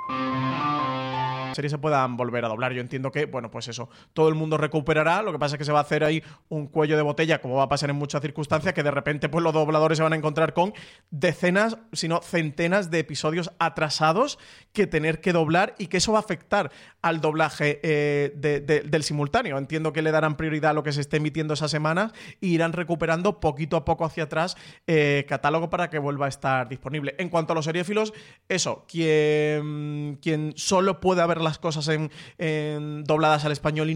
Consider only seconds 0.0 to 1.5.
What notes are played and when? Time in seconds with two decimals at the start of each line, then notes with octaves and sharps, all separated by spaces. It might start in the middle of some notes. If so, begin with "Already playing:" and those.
Already playing: C6
0.09 C3 D6
0.27 C6
0.32 C3
0.43 C6
0.51 E3
0.56 D3 D6
0.78 C3 C6
1.13 A5